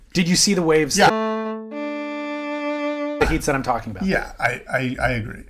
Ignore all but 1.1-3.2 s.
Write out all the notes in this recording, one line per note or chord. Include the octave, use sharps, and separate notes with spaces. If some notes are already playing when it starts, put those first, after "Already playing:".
Already playing: A3
D4